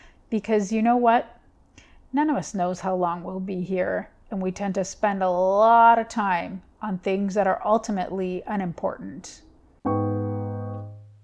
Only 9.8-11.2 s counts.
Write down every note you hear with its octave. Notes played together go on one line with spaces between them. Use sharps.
G#2 B3 G5 C#6